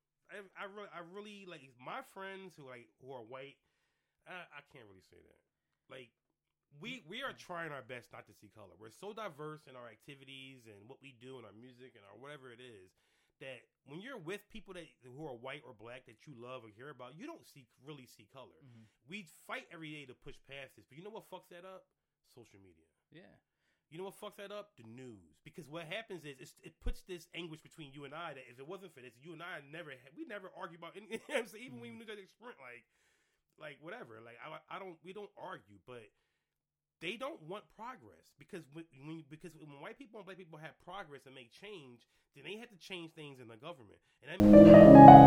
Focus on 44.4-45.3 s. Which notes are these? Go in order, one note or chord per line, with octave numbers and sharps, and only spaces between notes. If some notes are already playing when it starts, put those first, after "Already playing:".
Already playing: G#2
E3 D5
D5
D#5
C#3
G#5
F#5